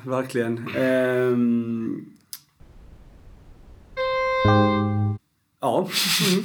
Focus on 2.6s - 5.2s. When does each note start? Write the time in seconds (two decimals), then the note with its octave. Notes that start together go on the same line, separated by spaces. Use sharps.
3.98 C5
4.45 G#2 G4